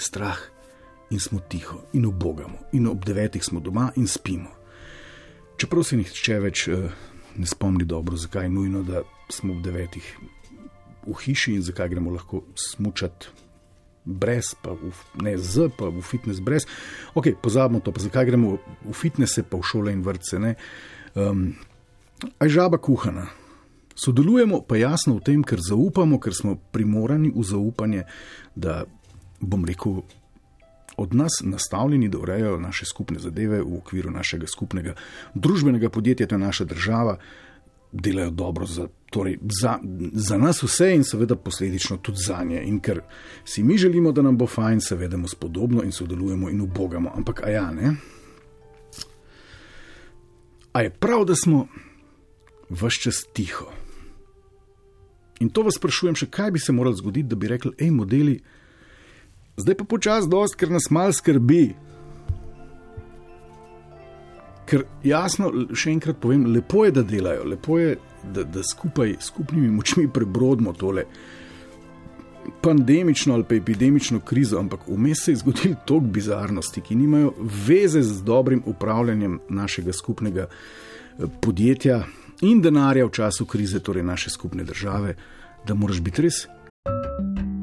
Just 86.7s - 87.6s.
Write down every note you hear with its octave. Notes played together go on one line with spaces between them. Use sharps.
G#2 B3 C#5 E6
C#2
G3
D2 D#4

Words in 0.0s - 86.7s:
strah in smo tiho in obogamo, in ob devetih smo doma in spimo. Čeprav se nihče več eh, ne spomni dobro, zakaj je nujno, da smo ob devetih v hiši in zakaj gremo lahko smučati. Brez, pa v, ne z, pa v fitness brez. Ok, pozabimo to, pa zakaj gremo v fitness, pa v šole in vrtce. Um, Aj žaba kuhana. Sodelujemo pa jasno v tem, ker zaupamo, ker smo primorani v zaupanje, da bom rekel, od nas nastavljeni, da urejajo naše skupne zadeve v okviru našega skupnega družbenega podjetja, to je naša država, delajo dobro za, torej, za, za nas vse in seveda posledično tudi za nje. In ker si mi želimo, da nam bo fajn, se vedemo spodobno in sodelujemo in ubogamo. Ampak a ja, ne? A je prav, da smo vse čas tiho? In to vas sprašujem, še kaj bi se moralo zgoditi, da bi rekli, hej, modeli, zdaj pa počasi dost, ker nas mal skrbi. Ker jasno, še enkrat povem, lepo je, da delajo, lepo je, da, da skupaj s skupnimi močmi prebrodimo tole pandemično ali pa epidemično krizo, ampak vmes se je zgodil tok bizarnosti, ki nimajo veze z dobrim upravljanjem našega skupnega eh, podjetja in denarja v času krize, torej naše skupne države, da moraš biti res